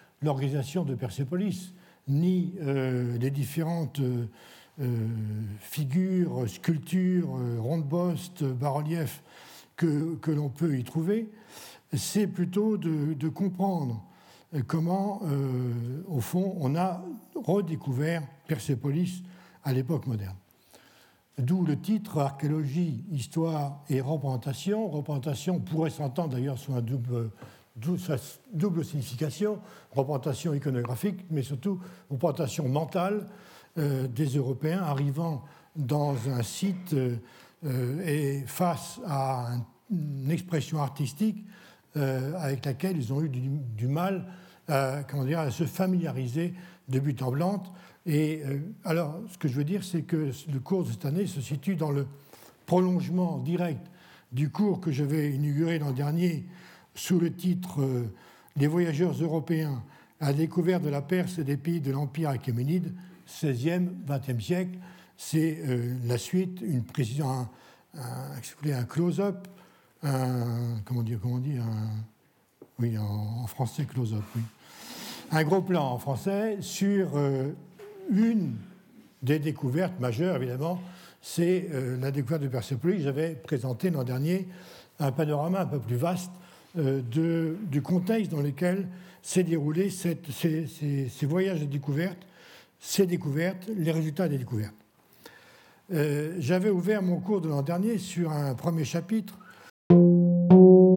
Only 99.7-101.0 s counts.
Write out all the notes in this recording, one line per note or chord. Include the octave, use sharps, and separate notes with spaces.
F3
F#3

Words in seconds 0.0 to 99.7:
l'organisation de Persépolis, ni euh, les différentes euh, euh, figures, sculptures, ronde-bostes, bas-reliefs que, que l'on peut y trouver, c'est plutôt de, comprendre comment, au fond, on a redécouvert Persépolis à l'époque moderne. D'où le titre Archéologie, Histoire et Représentation. Représentation pourrait s'entendre d'ailleurs sous double, double signification, représentation iconographique, mais surtout représentation mentale euh, des Européens arrivant dans un site euh, et face à une expression artistique euh, avec laquelle ils ont eu du, mal comment dire, à se familiariser de but en blanc et euh, alors, ce que je veux dire, c'est que le cours de cette année se situe dans le prolongement direct du cours que je vais inaugurer l'an dernier sous le titre euh, Les voyageurs européens à la découverte de la Perse et des pays de l'Empire achéménide, 16e, 20e siècle. c'est la suite, une précision, un, un, close-up, un, comment dire, comment dire, oui, en, français close-up, oui. Un gros plan en français sur une des découvertes majeures, évidemment, c'est la découverte de Persepolis. J'avais présenté l'an dernier un panorama un peu plus vaste euh, du contexte dans lequel s'est déroulé ces, voyages de découverte, ces découvertes, les résultats des découvertes. Euh, j'avais ouvert mon cours de l'an dernier sur un premier chapitre,